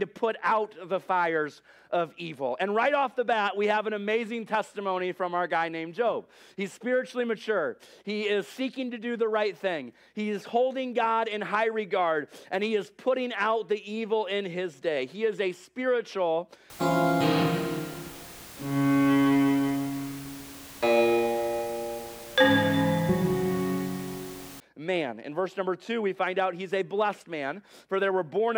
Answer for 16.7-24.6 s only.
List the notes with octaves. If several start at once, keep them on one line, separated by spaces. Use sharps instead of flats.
E3 F3 C#4 B4 F5
D#3 F3 A#4
C#3
A#2
G#2 C#3 E3 C#4 C5
C#3 F#3 F#4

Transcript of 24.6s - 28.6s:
man. In verse number two, we find out he's a blessed man, for there were born